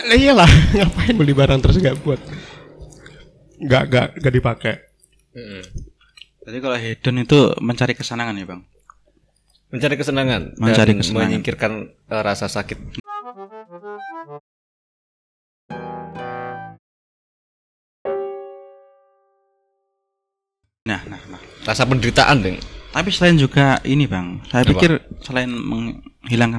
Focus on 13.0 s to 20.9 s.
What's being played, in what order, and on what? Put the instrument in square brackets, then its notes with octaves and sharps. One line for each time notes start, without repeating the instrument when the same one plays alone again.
[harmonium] G#4
B3
G3
A3
F3
G#3
G5
E4
D3
[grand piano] E2 G3 A#4 [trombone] B2 [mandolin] G5 G#5
[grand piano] A1 [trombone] B2 [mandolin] B4 D5 [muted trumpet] G5
[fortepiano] G4 C#5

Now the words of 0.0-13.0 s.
lah iyalah ngapain beli barang terus nggak buat nggak nggak nggak dipakai. Jadi kalau hedon itu mencari kesenangan ya bang. Mencari kesenangan Mencari dan kesenangan. menyingkirkan eh, rasa sakit,